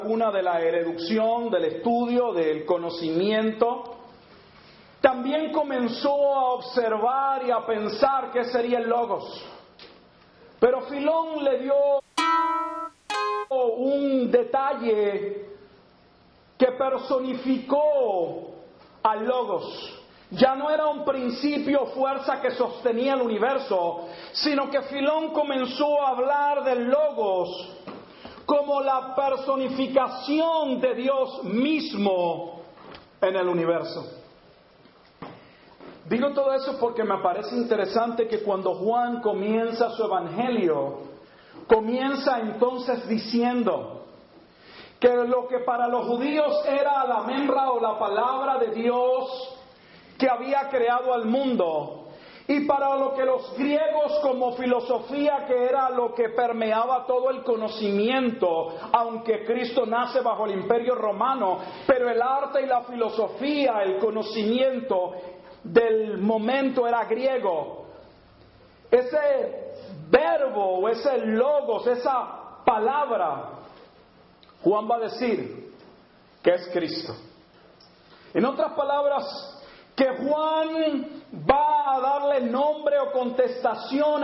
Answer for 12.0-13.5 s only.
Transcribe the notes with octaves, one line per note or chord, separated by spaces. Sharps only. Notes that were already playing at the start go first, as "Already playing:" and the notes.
D#4 E4 E5
G#4 C5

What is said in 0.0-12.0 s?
cuna de la ereducción, del estudio, del conocimiento, también comenzó a observar y a pensar qué sería el logos. Pero Filón le dio